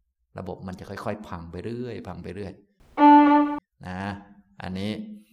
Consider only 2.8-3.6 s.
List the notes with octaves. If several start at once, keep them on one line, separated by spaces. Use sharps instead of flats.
D4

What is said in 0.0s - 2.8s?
ระบบมันจะค่อยๆ พังไปเรื่อยพังไปเรื่อย